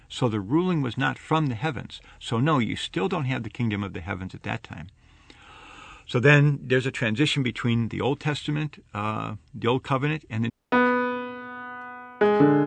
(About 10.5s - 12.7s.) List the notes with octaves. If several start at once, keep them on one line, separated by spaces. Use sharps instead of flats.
B3
G#3
D3